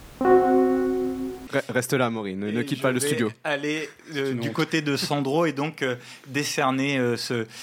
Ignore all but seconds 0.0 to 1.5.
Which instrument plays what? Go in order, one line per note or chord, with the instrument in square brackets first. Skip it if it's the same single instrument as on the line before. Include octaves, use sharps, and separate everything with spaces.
[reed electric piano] C4 F#4